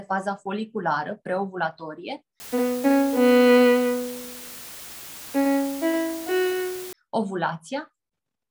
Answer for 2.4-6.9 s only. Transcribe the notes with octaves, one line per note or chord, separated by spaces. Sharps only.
B3
C#4
B3
C#4
E4
F#4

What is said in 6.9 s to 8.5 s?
ovulația,